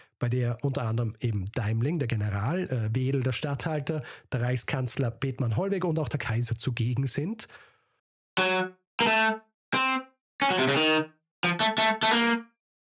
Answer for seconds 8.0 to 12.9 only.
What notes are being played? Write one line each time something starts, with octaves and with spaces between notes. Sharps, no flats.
F#3
A#3
A3
C4
C#4
F#3
C3
C#3
D#3
F3
A3
A3
A3
A#3